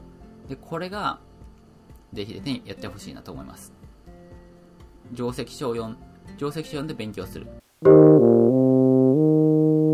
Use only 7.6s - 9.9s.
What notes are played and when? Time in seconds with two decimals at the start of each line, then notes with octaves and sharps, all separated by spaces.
7.85 D#3 G4 C5 D#5
8.19 A#2
8.50 C3
9.16 D#3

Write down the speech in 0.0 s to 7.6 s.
で、これが、ぜひですね、やってほしいなと思います。定石書を読ん、定石書を読んで勉強する。